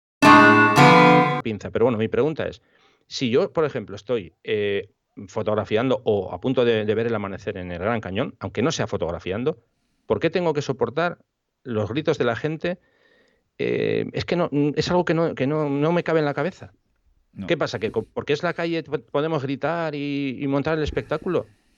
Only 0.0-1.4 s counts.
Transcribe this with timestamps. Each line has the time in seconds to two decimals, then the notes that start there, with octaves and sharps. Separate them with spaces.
0.22 A2 G#3 D4
0.76 D3 F3 B3